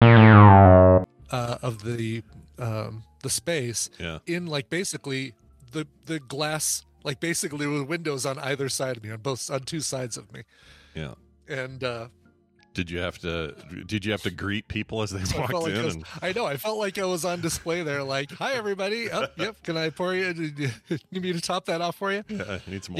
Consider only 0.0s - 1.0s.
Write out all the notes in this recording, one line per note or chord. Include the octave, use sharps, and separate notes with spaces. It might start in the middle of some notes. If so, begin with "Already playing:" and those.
A#2
A2
G#2
G2
F#2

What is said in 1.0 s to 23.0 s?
uh, of the um, the space Yeah. in like basically the the glass like basically with windows on either side of me on both on two sides of me Yeah. and uh Did you have to did you have to greet people as they I walked like in I, was, and I know I felt like I was on display there like hi everybody oh, yep can I pour you need me to top that off for you uh, need some more.